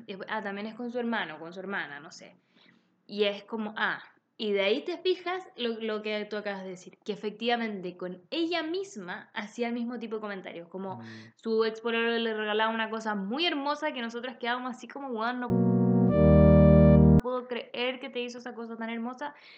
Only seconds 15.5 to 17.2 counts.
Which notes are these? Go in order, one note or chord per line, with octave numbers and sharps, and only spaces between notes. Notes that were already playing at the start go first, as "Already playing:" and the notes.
Already playing: B2 F#3 A#3
D#2 D#3 G3 A#3 D5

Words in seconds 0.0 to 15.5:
Y después, ah, también es con su hermano, con su hermana, no sé. Y es como, ah, y de ahí te fijas lo, lo que tú acabas de decir, que efectivamente con ella misma hacía el mismo tipo de comentarios, como Mm. su ex le regalaba una cosa muy hermosa que nosotras quedábamos así como, weón, no